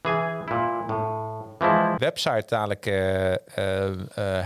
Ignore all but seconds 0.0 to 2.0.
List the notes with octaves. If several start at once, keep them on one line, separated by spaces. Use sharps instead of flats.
E3 G#4 G#5
A#2 E4
A2
E3 F3 G#3 E4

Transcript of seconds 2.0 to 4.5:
website dadelijk eh, eh, eh,